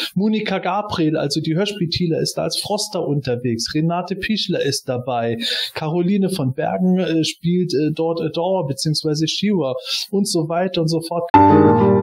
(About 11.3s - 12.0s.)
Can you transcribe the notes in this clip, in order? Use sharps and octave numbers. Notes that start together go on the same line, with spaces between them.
G2 A5
D#3 G#3
A#2
G3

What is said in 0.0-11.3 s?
Monika Gabriel, also die Hörspieltieler ist da als Froster unterwegs, Renate Pichler ist dabei, Caroline von Bergen äh, spielt äh, dort Adore beziehungsweise Shiva und so weiter und so fort.